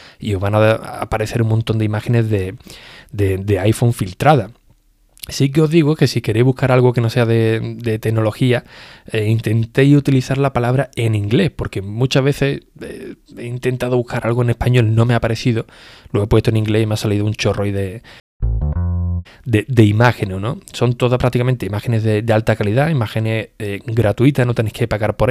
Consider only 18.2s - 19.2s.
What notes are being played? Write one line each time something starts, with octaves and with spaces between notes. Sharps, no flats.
A1
D2
F2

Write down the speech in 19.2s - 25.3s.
de, imágenes, ¿no? Son todas prácticamente imágenes de, alta calidad, imágenes eh, gratuitas, no tenéis que pagar por